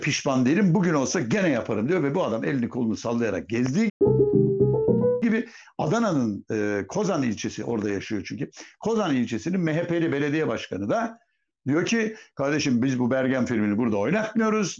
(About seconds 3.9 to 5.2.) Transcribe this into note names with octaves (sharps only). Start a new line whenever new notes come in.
G#4
C2 A4
G#4
C3 D#3 G#3 G4
G4
C2 G#4
A4
B2 F#3 A3 A#4
B4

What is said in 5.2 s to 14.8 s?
gibi Adana'nın e, Kozan ilçesi orada yaşıyor çünkü. Kozan ilçesinin MHP'li belediye başkanı da diyor ki kardeşim biz bu Bergen filmini burada oynatmıyoruz.